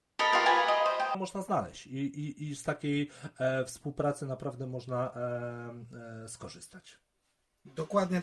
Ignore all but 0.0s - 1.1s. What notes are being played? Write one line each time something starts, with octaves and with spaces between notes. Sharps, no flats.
A4 A#4 D#5 B5
F4 G4 A#4 B4
G4 B4 G#5 A#5
D#5
C5
G5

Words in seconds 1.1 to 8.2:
można znaleźć i, i, i z takiej e, współpracy naprawdę można e, e, skorzystać. Dokładnie